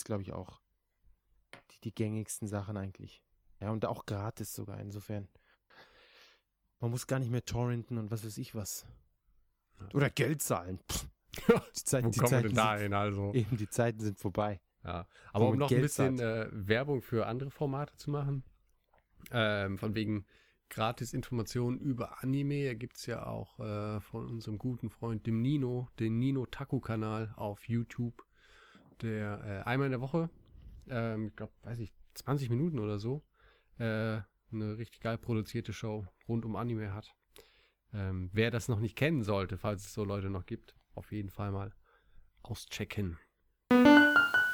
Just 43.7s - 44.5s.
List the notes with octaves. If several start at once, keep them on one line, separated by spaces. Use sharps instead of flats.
B3
D4
F#6
F6
F#6